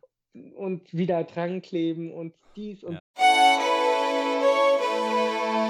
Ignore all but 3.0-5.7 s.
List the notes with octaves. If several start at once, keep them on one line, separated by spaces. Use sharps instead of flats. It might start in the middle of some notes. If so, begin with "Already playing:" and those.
C#4 E4 A4 F#5
B4
C#5
A3 E4 A4 B4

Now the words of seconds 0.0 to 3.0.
und wieder dran kleben und dies und ja.